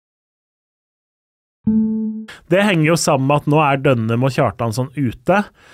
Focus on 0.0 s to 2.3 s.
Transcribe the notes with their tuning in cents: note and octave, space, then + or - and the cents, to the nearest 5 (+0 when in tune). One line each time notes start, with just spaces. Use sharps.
A3 -5